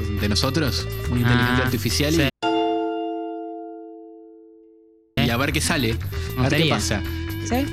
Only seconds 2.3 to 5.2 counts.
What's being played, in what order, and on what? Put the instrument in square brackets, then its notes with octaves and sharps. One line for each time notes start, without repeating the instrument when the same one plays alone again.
[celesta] E4 A4 A5 [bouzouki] F5